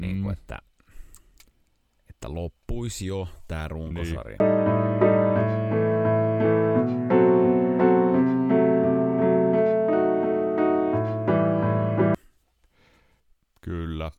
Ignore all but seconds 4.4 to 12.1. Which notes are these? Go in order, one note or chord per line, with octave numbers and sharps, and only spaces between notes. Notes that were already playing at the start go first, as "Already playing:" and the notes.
Already playing: A2 G3 D#4 A4 D#5
A2
G3 D#4 A4 D#5
A2
E3 A3
A2
E3 A3
B2
F#3 C4 F#4 A4
B2
F#3 C4 F#4 A4
C3
F#3 A3
C3
F#3 A3
A3
D#4 F#4
A3
D#4 F#4
A2
E3 G3
A2
E3 G3